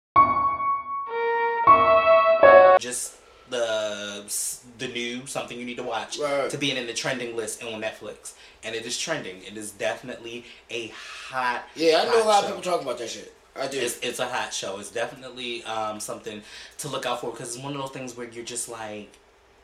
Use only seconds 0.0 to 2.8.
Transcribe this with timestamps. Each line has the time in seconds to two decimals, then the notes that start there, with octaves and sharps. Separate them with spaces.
0.16 C#6
1.09 A#4
1.67 E5 C#6
2.43 F#4 C#5